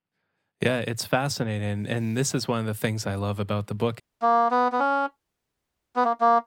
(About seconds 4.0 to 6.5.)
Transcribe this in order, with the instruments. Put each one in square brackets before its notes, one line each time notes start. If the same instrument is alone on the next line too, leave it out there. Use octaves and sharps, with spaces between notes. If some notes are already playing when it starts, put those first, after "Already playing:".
[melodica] A#3
B3
B3
C#4
B3
A#3
A#3